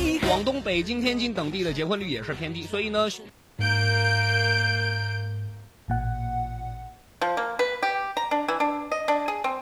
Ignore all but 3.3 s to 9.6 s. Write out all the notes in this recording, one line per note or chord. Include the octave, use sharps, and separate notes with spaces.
G#2 A#3 G6 D7
A1 A#2 F#5
F3
A#3
B4
G4
A#5
D4
E3
D4
D#5
D4
G#4
C4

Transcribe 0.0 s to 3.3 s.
广东、北京、天津等地的结婚率也是偏低。所以呢，